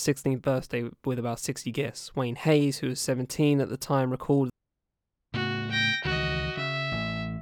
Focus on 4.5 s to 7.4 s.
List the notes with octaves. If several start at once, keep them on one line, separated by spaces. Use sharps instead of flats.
A2 C#3 B3 F#4
G5 A#6
C#2 D#3 E3 F#4 D#5
C#3 E5
A1 A2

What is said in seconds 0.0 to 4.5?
16th birthday with about 60 guests. Wayne Haynes, who was 17 at the time, recalled